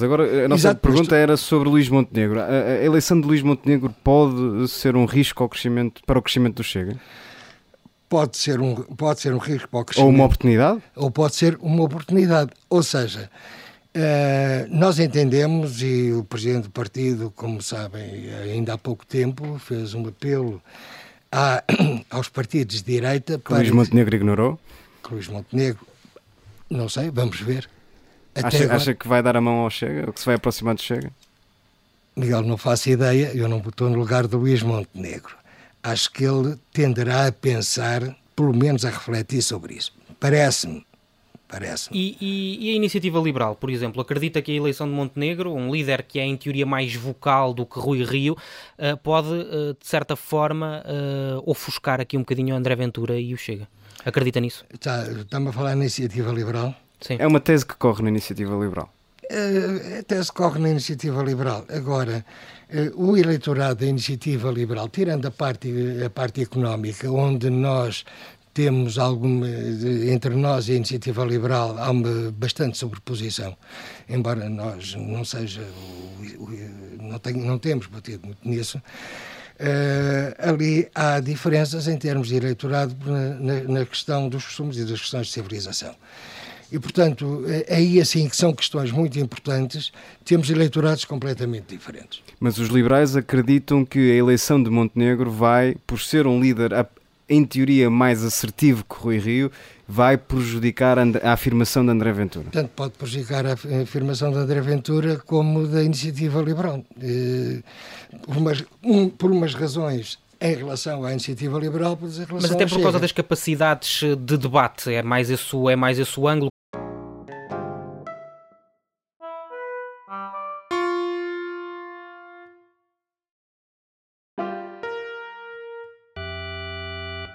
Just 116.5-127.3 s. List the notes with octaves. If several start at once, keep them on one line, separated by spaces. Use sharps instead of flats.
A#1 G#3 C#5
C#3 A5
G1 C3 G#3 C4 F4 G4
E5
E4
B4
G3
D5
F4 C#6
G3 F4 G4
A#4
F2 G4 E5 D6 F#6